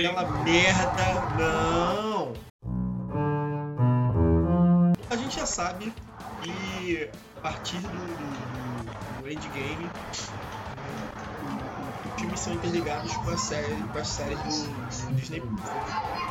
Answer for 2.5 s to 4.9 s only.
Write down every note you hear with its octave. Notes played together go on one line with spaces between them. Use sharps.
B1
D3
B2
E2
F3